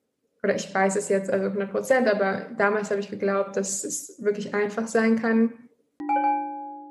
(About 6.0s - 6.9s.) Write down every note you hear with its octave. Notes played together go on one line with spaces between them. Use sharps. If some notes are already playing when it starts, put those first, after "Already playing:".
Already playing: D4 F4
G#5
C#5
G#5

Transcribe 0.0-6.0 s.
oder ich weiß es jetzt also 100 Prozent, aber damals habe ich geglaubt, dass es wirklich einfach sein kann,